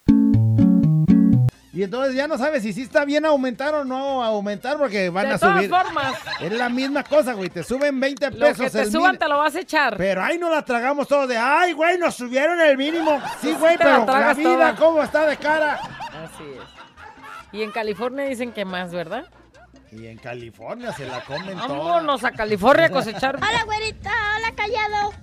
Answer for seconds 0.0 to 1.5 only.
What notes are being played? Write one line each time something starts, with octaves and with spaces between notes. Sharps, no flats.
A3 C#4
A2
F#3 A3 C#4
D#3
F#3 A3 C#4
B2